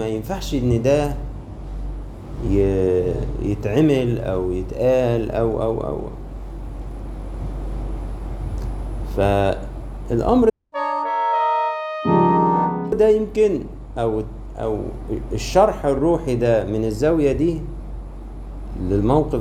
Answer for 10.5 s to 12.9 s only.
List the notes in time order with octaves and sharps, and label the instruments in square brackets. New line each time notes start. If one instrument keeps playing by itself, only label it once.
[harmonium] D4 D#5 A#5 [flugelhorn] C#5
[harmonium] A#4 E5 [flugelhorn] C#5
[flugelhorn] D#5
[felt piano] C#2 F3 G3 [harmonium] D#3 D4 D#4
[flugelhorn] B3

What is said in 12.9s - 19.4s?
ده يمكن أو أو الشرح الروحي ده من الزاوية دي للموقف